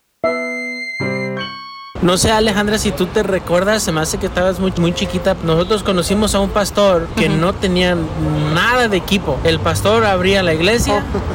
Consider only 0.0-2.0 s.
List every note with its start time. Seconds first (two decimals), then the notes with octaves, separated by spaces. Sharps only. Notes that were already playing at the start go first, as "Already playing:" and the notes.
0.24 B3 E5 C7
1.00 C3 G3 C4
1.37 C#6 G6 C#7 F#7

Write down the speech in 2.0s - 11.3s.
No sé, Alejandra, si tú te recuerdas, se me hace que estabas muy, muy chiquita. Nosotros conocimos a un pastor que no tenía nada de equipo. El pastor abría la iglesia,